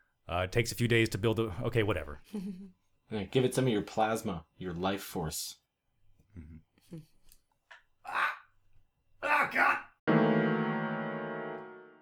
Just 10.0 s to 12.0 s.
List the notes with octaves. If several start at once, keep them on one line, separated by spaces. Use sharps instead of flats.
D#3 E3 F#3 A3 A#3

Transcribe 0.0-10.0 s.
Uh, it takes a few days to build a. Okay, whatever. Uh, Give it some of your plasma, your life force. Ah! Ah, God!